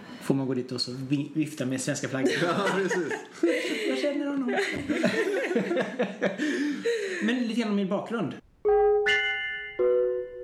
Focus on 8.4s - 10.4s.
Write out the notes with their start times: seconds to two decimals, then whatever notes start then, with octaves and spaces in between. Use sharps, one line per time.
8.65 G#4 G5
9.06 F#6 A6 B6 C7 F7 F#7
9.79 F#4 B4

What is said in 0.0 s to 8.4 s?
Får man gå dit och så vi- vifta med svenska flaggor. Ja, precis. Jag känner honom. Men lite grann om min bakgrund.